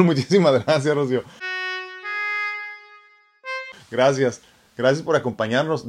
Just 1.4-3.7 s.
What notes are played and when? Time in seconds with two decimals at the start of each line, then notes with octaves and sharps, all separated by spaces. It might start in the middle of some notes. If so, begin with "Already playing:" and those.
Already playing: F#4
2.04 G#4
3.46 C5